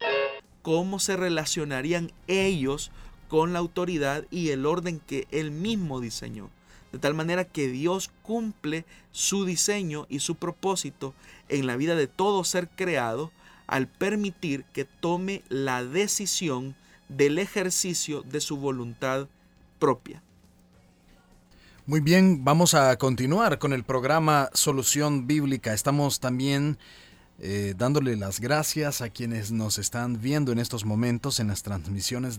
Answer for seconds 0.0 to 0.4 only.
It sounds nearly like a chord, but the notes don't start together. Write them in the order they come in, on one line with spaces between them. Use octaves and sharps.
A#4 E5 G#4 C5 C#5